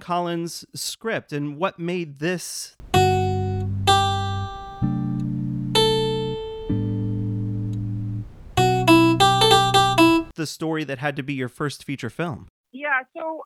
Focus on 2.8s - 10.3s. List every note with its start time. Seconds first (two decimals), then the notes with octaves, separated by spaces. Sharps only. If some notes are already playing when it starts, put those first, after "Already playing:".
2.93 G2 D3 G3 C4 F#4
3.88 G4
4.81 C3 F#3 A3 D4
5.75 A4
6.69 A2 G3 B3 D4
8.57 B2 F#3 C4 F#4
8.88 E4
9.20 G4
9.41 A4
9.51 G4
9.74 G4
9.98 E4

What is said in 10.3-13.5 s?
the story that had to be your first feature film? Yeah, so